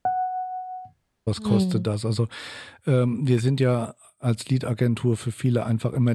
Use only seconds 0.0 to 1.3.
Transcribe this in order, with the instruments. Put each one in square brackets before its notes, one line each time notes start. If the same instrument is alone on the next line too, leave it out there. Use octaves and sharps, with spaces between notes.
[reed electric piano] F#5